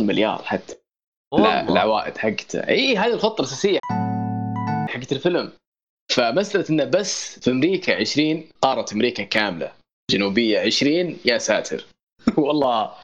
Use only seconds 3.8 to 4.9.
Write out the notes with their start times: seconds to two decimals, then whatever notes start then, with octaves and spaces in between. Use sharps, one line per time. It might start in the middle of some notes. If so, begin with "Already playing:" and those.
3.83 B5
3.90 A2 F#3 A3 C4 F#5 A5
4.56 B5
4.67 D#3 A3 F#5 A5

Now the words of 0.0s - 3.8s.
مليار حتى. لا. العوائد حقته اي هذه الخطة الأساسية